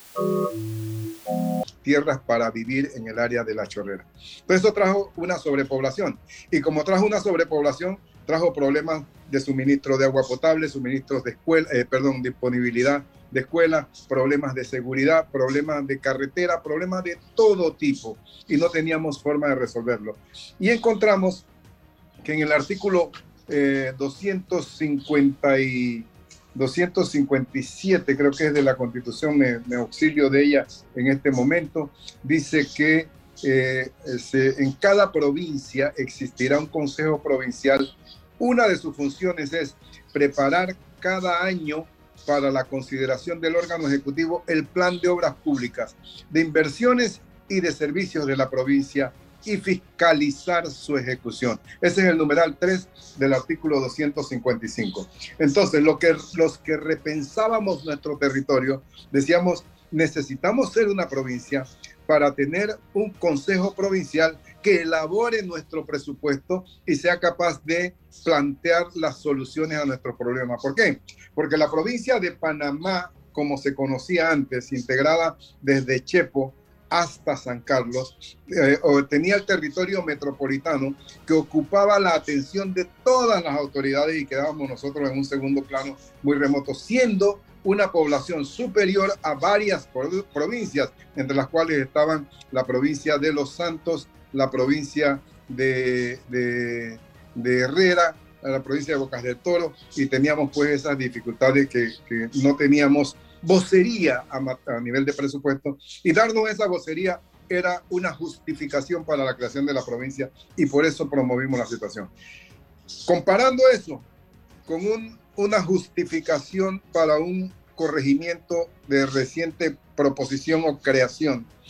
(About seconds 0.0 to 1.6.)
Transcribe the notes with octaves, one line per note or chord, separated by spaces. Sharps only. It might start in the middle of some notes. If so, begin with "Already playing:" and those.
E3 G3 F#4 G#4
A2
F3 G#3 B3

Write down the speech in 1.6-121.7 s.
tierras para vivir en el área de la chorrera. Entonces eso trajo una sobrepoblación, y como trajo una sobrepoblación, trajo problemas de suministro de agua potable, suministros de escuela, eh, perdón, disponibilidad de escuela, problemas de seguridad, problemas de carretera, problemas de todo tipo y no teníamos forma de resolverlo. Y encontramos que en el artículo 250 eh, y 257, creo que es de la Constitución, me, auxilio de ella en este momento, dice que eh, en cada provincia existirá un consejo provincial. Una de sus funciones es preparar cada año para la consideración del órgano ejecutivo el plan de obras públicas, de inversiones y de servicios de la provincia y fiscalizar su ejecución. Ese es el numeral 3 del artículo 255. Entonces, lo que, los que repensábamos nuestro territorio, decíamos, necesitamos ser una provincia para tener un consejo provincial que elabore nuestro presupuesto y sea capaz de plantear las soluciones a nuestros problemas. ¿Por qué? Porque la provincia de Panamá, como se conocía antes, integrada desde Chepo hasta San Carlos, eh, tenía el territorio metropolitano que ocupaba la atención de todas las autoridades y quedábamos nosotros en un segundo plano muy remoto, siendo una población superior a varias provincias, entre las cuales estaban la provincia de Los Santos, la provincia de, de, Herrera, la provincia de Bocas del Toro, y teníamos pues esas dificultades que, que no teníamos vocería a, a, nivel de presupuesto, y darnos esa vocería era una justificación para la creación de la provincia, y por eso promovimos la situación. Comparando eso con un, una justificación para un corregimiento de reciente proposición o creación